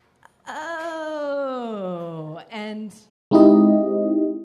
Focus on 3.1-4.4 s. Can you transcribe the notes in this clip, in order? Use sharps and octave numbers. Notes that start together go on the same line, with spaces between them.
G#3 C4 D#4 E4 G4 D#5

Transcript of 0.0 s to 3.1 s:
oh, and